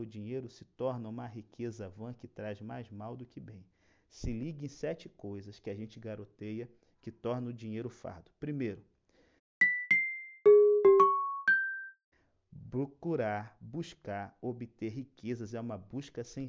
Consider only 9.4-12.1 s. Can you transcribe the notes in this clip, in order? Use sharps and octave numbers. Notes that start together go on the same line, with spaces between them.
B6
C7
G#4
G4
C#6
G6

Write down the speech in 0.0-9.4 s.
dinheiro se torna uma riqueza vã que traz mais mal do que bem. Se ligue em sete coisas que a gente garoteia que torna o dinheiro fardo. Primeiro,